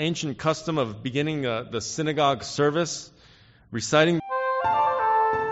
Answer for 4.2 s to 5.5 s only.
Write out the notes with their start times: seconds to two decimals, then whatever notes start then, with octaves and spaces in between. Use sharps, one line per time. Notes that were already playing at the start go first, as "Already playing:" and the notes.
Already playing: G5
4.30 C5
4.61 F5 A5
4.74 D5
4.87 C5
4.99 A4
5.33 A5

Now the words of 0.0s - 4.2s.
ancient custom of beginning uh, the synagogue service Reciting